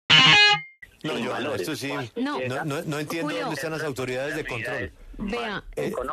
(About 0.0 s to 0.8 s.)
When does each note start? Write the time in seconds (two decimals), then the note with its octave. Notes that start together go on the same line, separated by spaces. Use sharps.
0.11 D#3
0.19 C4
0.26 D#3
0.33 G#4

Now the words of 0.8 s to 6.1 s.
No, yo, esto sí, no, no, entiendo dónde están las autoridades de control. Vea, eh,